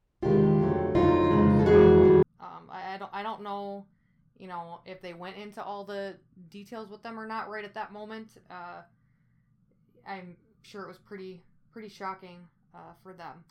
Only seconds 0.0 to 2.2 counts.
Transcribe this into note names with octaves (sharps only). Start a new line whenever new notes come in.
E2 C3 D#3 G#3 F4 G4
F2 D3 F#3 A3
F2 D3 F#3 A3 D#4 F4
F2 C#3 E3 G#3
A4
F2 C#3 E3 G#3 F#4 G#4
D#3 G3